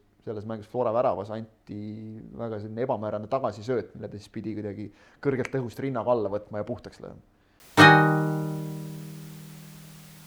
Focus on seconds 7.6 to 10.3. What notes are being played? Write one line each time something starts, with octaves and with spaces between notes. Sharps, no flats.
D#3 G3 F#4 D#5 G#5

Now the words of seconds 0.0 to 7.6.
selles mängus Flora väravas anti väga selline ebamäärane tagasisööt, mille ta siis pidi kuidagi kõrgelt õhust rinnaga alla võtma ja puhtaks lööma.